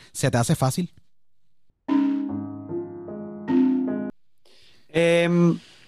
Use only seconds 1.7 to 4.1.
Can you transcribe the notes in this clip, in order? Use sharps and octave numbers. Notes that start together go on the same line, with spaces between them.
G#3 C#4 D#4
G#2
F3
G#3
F3 C4 D4
G#3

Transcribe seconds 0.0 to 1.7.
¿Se te hace fácil?